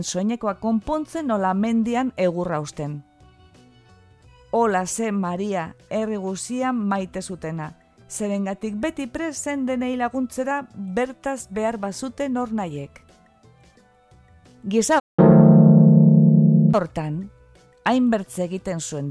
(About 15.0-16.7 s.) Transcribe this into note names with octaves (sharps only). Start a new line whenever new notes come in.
D#3 F3 F#3 A3